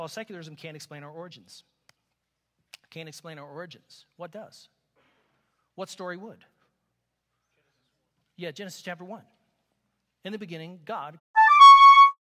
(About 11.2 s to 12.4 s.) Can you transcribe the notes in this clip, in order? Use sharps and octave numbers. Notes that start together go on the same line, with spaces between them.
A5
D6
C#6